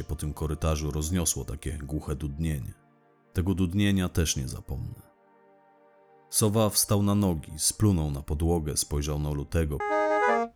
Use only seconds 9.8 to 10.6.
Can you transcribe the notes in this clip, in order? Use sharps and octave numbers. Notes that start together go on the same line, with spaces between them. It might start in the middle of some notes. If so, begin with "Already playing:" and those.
Already playing: G#4
D#4
G#4
B4
A#3 D5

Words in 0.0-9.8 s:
po tym korytarzu rozniosło takie głuche dudnienie. Tego dudnienia też nie zapomnę. Sowa wstał na nogi, splunął na podłogę, spojrzał na lutego,